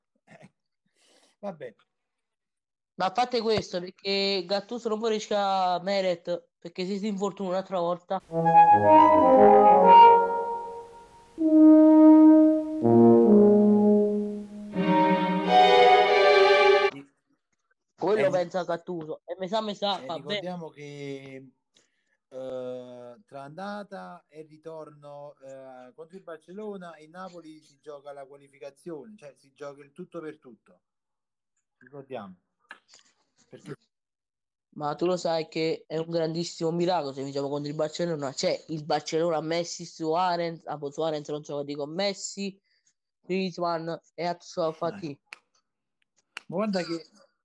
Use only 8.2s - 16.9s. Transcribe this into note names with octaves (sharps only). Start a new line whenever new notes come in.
E3
G#5
G#5
G#2
D#4
B5
F#2
C4
G#3
G#4
F#3
A#4
D#4
A#2
G#3
F#3 G3 D#4
G4 G#4 B4 D#5 F#5
G4 G#4 D5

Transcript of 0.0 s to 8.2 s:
vabbè. Ma fate questo perché Gattuso non può rischia Meret perché se si infortuna un'altra volta,